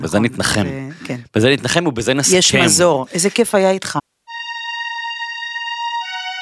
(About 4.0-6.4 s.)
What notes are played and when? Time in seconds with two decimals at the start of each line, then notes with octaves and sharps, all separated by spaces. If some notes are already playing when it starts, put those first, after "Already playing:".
4.26 A#5
4.95 A#5
6.00 F#5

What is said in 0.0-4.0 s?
בזה נתנחם. כן. בזה נתנחם ובזה נסכם. יש מזור, איזה כיף היה איתך.